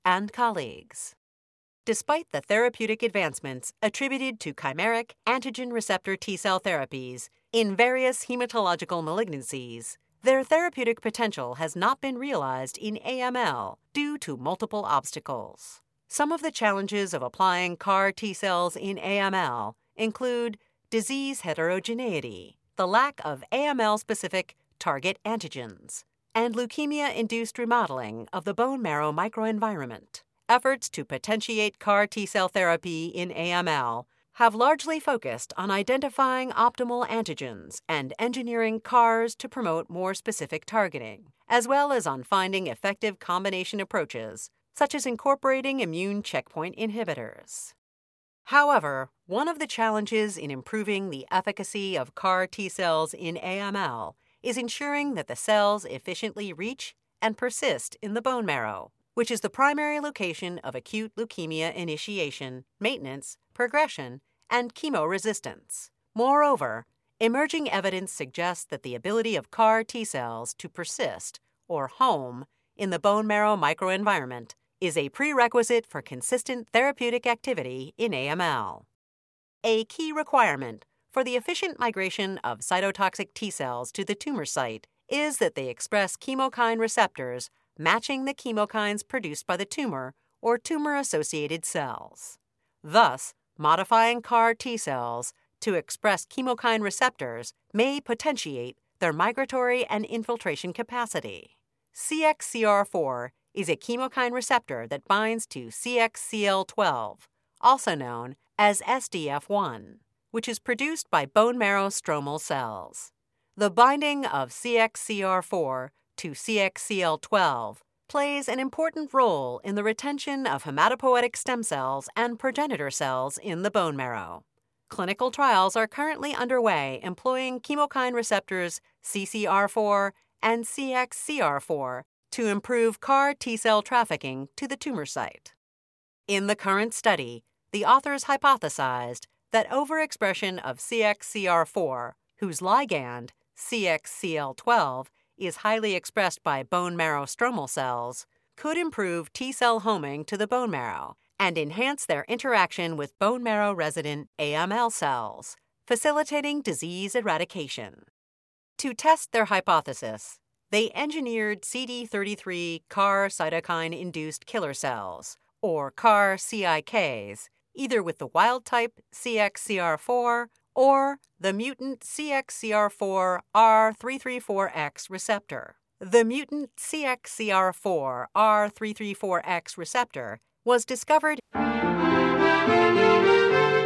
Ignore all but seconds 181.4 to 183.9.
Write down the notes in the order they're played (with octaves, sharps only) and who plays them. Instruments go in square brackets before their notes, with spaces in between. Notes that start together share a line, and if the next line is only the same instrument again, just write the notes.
[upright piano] D2 [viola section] A#3 D4
[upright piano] F3
[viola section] C4 E4
[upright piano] C3
[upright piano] D4 [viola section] E4 G4
[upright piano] A#2 [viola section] F4 A4
[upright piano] G3 [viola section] F4 A4
[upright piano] G3 [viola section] G4 A#4
[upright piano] D3 [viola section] A4 C5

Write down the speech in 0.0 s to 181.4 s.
and colleagues. Despite the therapeutic advancements attributed to chimeric antigen receptor T cell therapies in various hematological malignancies, their therapeutic potential has not been realized in AML due to multiple obstacles. Some of the challenges of applying CAR T cells in AML include disease heterogeneity, the lack of AML specific target antigens, and leukemia induced remodeling of the bone marrow microenvironment. Efforts to potentiate CAR T cell therapy in AML have largely focused on identifying optimal antigens and engineering CARs to promote more specific targeting, as well as on finding effective combination approaches, such as incorporating immune checkpoint inhibitors. However, one of the challenges in improving the efficacy of CAR T cells in AML is ensuring that the cells efficiently reach and persist in the bone marrow, which is the primary location of acute leukemia initiation, maintenance, progression, and chemoresistance. Moreover, emerging evidence suggests that the ability of CAR T cells to persist, or home, in the bone marrow microenvironment is a prerequisite for consistent therapeutic activity in AML. A key requirement for the efficient migration of cytotoxic T cells to the tumor site is that they express chemokine receptors matching the chemokines produced by the tumor or tumor associated cells. Thus, modifying CAR T cells to express chemokine receptors may potentiate their migratory and infiltration capacity. CXCR4 is a chemokine receptor that binds to CXCL12, also known as SDF1, which is produced by bone marrow stromal cells. The binding of CXCR4 to CXCL12 plays an important role in the retention of hematopoietic stem cells and progenitor cells in the bone marrow. Clinical trials are currently underway employing chemokine receptors CCR4 and CXCR4 to improve CAR T cell trafficking to the tumor site. In the current study, the authors hypothesized that overexpression of CXCR4, whose ligand, CXCL12, is highly expressed by bone marrow stromal cells, could improve T cell homing to the bone marrow and enhance their interaction with bone marrow resident AML cells, facilitating disease eradication. To test their hypothesis, they engineered CD33 CAR cytokine induced killer cells, or CAR CIKs, either with the wild type CXCR4 or the mutant CXCR4 R334X receptor. The mutant CXCR4 R334X receptor was discovered